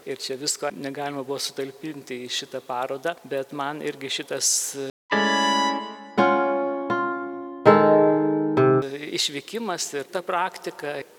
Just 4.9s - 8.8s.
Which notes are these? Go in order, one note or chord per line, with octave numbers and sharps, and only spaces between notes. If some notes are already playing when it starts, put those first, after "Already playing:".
G#3 A3 C#4 E4 D5 B5
C#4 F4 F#5
F4
D#3 G#3 A4
C3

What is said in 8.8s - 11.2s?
išvykimas ir ta praktika